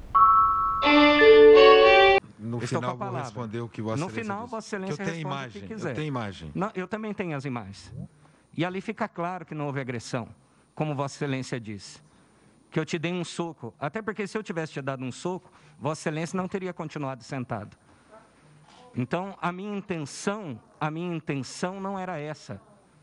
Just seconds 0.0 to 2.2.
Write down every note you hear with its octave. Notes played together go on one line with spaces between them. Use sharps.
C#6 E6
D4
A4 A6
F#4 C#5
G4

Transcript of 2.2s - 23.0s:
Tá no eu final, vou responder o que Vossa No final, Vossa Excelência eu tenho imagem, o que quiser. Eu tenho imagem. Não, eu também tenho as imagens. E ali fica claro que não houve agressão, como Vossa Excelência disse que eu te dei um soco. Até porque se eu tivesse te dado um soco, Vossa Excelência não teria continuado sentado. Então, a minha intenção, a minha intenção não era essa.